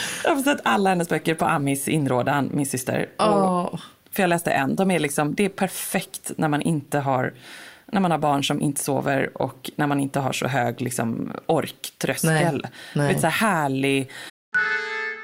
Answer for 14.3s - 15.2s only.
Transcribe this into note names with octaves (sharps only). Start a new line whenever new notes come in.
A#3 G#4 A4 F#6